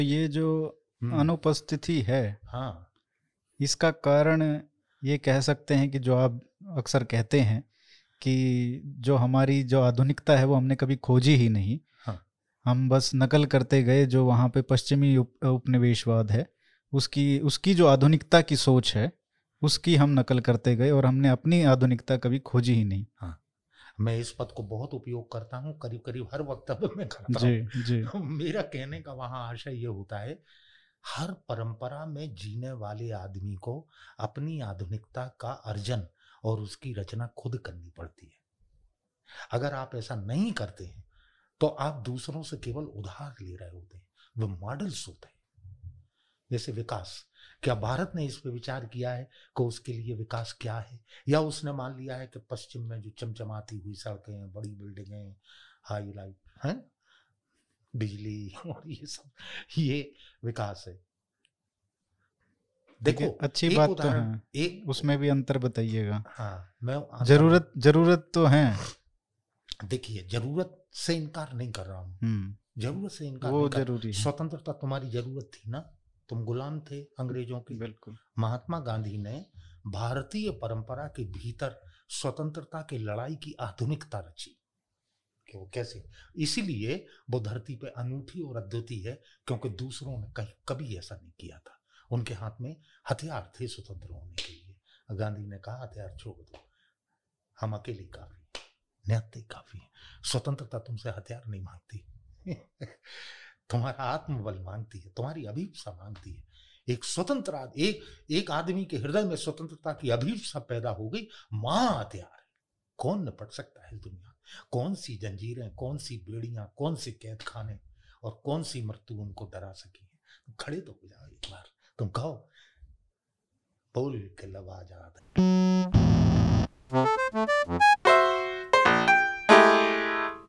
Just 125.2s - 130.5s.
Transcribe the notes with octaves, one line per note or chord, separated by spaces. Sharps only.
F#3
A1 E2 G#2 B2
C3
A4
C5
A3
D5
F2
G#5
F#4 C5 E5
C5
A#1
G5
G#3 A3 E4 G4